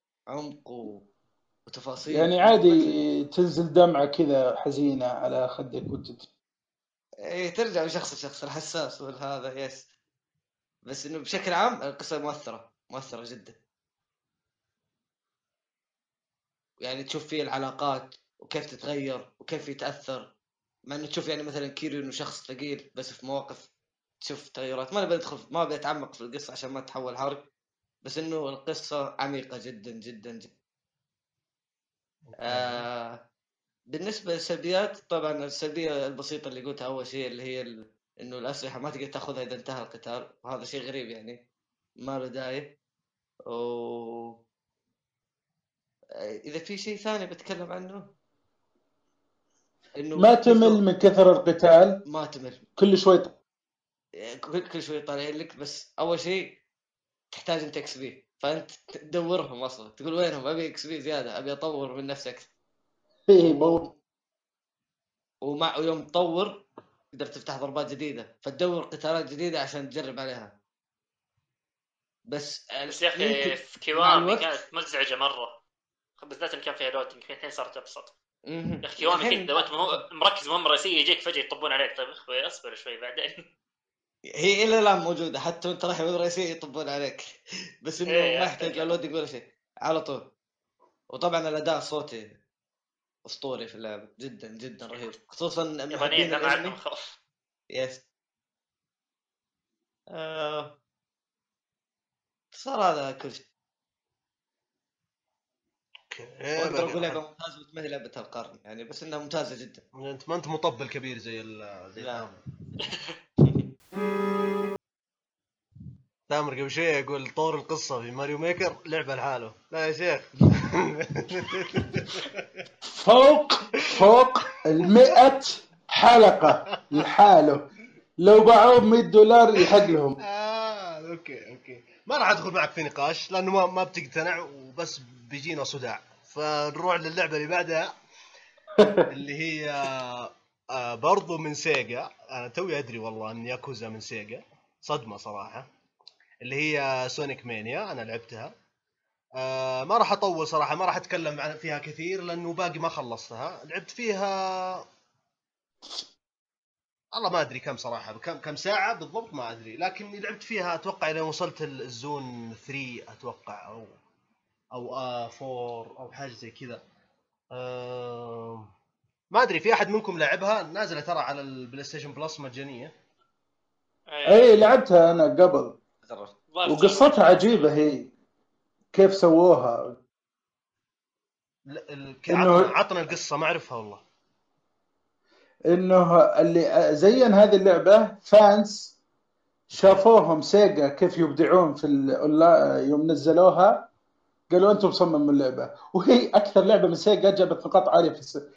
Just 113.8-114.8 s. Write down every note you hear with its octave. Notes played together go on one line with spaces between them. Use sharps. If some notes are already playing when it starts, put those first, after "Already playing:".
G3 G#4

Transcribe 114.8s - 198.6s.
تامر. قبل شوي يقول طور القصة في ماريو ميكر لعبة لحاله. لا يا شيخ. فوق فوق المئة حلقة لحاله. لو باعوه ب 100 دولار يحق لهم. آه okay okay. ما راح أدخل معك في نقاش لأنه ما ما بتقتنع وبس بيجينا صداع. فنروح للعبة اللي بعدها اللي هي آه برضو من Sega. أنا توي أدري والله إن ياكوزا من Sega. صدمة صراحة. اللي هي Sonic Mania أنا لعبتها. آه ما راح أطول صراحة ما راح أتكلم عن فيها كثير لأنه باقي ما خلصتها. لعبت فيها والله ما أدري كم صراحة كم كم ساعة بالضبط ما أدري. لكني لعبت فيها أتوقع إلى وصلت ال zone 3 أتوقع أو أو آه 4 أو حاجة زي كذا. آه ما أدري في أحد منكم لعبها؟ نازلة ترى على ال PlayStation Plus مجانية. اي لعبتها أنا قبل. وقصتها عجيبة هي كيف سووها. إنه- عطنا القصة ما أعرفها والله. إنه اللي زين هذه اللعبة fans شافوهم سيجا كيف يبدعون في يوم نزلوها. قالوا أنتم صمموا اللعبة. وهي أكثر لعبة من سيجا جابت نقاط عالية في